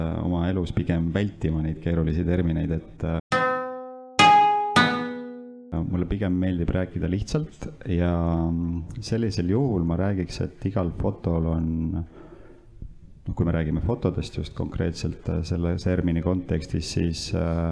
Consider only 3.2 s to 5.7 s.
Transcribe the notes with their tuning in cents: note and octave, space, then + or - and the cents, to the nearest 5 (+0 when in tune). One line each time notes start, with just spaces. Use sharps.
C4 -40
G#4 -5
B3 -10